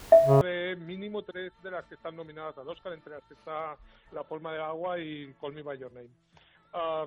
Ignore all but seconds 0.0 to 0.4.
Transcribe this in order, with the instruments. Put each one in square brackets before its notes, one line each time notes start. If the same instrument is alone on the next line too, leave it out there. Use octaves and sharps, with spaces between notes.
[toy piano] E5
[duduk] C#3